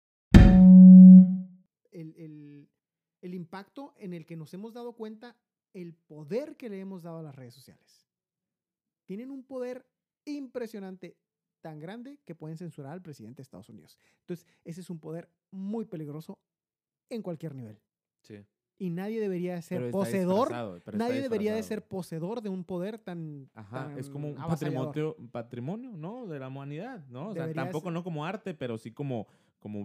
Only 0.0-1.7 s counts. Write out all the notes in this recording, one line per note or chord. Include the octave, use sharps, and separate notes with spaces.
F#3